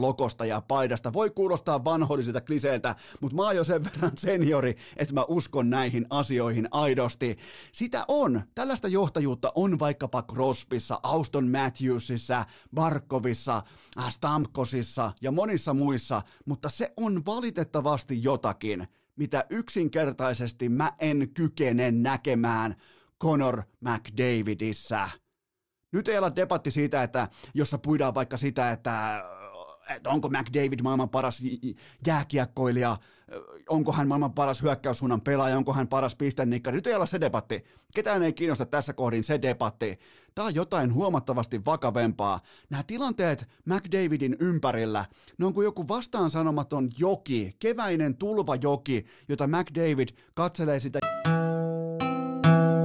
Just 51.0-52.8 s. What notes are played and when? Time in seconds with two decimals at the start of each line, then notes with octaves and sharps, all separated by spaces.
51.02 E5
51.25 E3
52.00 C4
52.44 E3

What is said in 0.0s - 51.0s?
lokosta ja paidasta. Voi kuulostaa vanhollisilta kliseiltä, mutta mä oon jo sen verran seniori, että mä uskon näihin asioihin aidosti. Sitä on. Tällaista johtajuutta on vaikkapa Crosbyssa, Auston Matthewsissa, Barkovissa, Stamkosissa, ja monissa muissa, mutta se on valitettavasti jotakin, mitä yksinkertaisesti mä en kykene näkemään Conor McDavidissä. Nyt ei olla debatti siitä, että jossa puidaan vaikka sitä, että että onko McDavid maailman paras jääkiekkoilija, onko hän maailman paras hyökkäyssuunnan pelaaja, onko hän paras pistennikkari. Nyt ei olla se debatti. Ketään ei kiinnosta tässä kohdin se debatti. Tämä on jotain huomattavasti vakavempaa. Nämä tilanteet McDavidin ympärillä, ne on kuin joku vastaan sanomaton joki, keväinen tulvajoki, jota McDavid katselee sitä